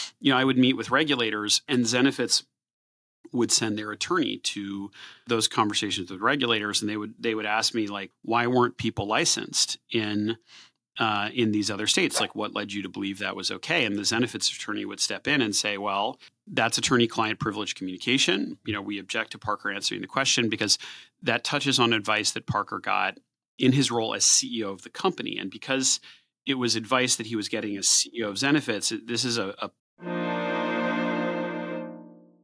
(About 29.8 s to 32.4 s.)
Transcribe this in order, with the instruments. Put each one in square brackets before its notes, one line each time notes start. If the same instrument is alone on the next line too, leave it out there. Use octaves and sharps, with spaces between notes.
[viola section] F3 A#3 D4 D#4 C5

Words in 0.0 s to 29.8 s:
you know, I would meet with regulators, and Zenefits would send their attorney to those conversations with regulators, and they would they would ask me like, why weren't people licensed in uh, in these other states? Like, what led you to believe that was okay? And the Zenefits attorney would step in and say, well, that's attorney-client privilege communication. You know, we object to Parker answering the question because that touches on advice that Parker got in his role as CEO of the company. And because it was advice that he was getting as CEO of Zenefits, this is a, a